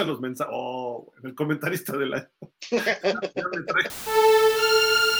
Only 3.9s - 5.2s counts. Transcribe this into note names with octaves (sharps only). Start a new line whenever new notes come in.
A4
F6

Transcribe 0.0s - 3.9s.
los mensajes. Oh, el comentarista del año. me trae